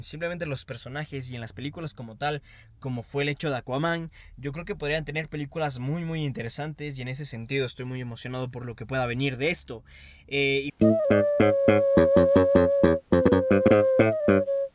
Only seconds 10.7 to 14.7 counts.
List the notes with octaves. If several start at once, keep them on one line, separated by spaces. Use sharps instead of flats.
A2 D#5
E5
D#5
C#5
G#2 D5
G#2 C#5
G#2
E2
F2
F#2
F2
E2
F2 C5
F2 B4
F#2
C5
G2
G2
G#2
A2
E5
D#5
D5
G2 C#5
C#5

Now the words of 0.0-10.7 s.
simplemente los personajes y en las películas como tal, como fue el hecho de Aquaman, yo creo que podrían tener películas muy muy interesantes y en ese sentido estoy muy emocionado por lo que pueda venir de esto. Eh, y